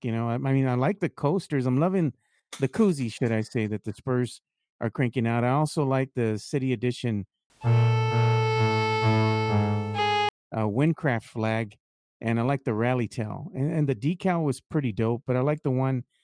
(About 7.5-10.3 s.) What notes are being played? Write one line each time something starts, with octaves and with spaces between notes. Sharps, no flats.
A#2 A4
A#2
A2
A2
G#2
G#4